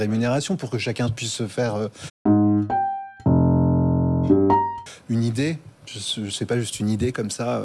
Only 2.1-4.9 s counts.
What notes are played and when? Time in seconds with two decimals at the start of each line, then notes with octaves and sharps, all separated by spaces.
2.25 G#2
2.70 G5
3.26 F1
4.29 G2
4.50 A#5